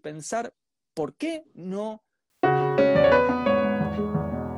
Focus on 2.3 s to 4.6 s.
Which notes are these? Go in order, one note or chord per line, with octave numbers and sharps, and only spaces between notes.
C#3 F#4
C#3
G#3 C#4
E2 D5
C#5
B3 B4
B3
G#2 C#5
G#2
E2
G#3
E2
B2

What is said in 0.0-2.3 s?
pensar por qué no